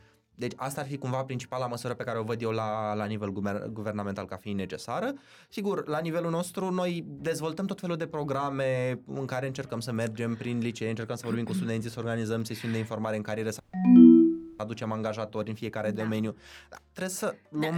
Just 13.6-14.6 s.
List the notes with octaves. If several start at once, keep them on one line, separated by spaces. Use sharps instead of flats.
F#3
B3
E4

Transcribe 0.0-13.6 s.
Deci asta ar fi cumva principala măsură pe care o văd eu la, la nivel guver- guvernamental ca fiind necesară. Sigur, la nivelul nostru noi dezvoltăm tot felul de programe în care încercăm să mergem prin licee, încercăm să vorbim cu studenții, să organizăm sesiuni de informare în carieră, să